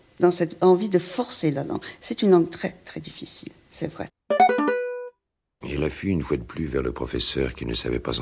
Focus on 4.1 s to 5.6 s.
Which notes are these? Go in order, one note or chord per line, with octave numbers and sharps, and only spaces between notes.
D5
F#5
B4
D4
B4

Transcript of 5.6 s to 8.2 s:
Et elle a fui une fois de plus vers le professeur qui ne savait pas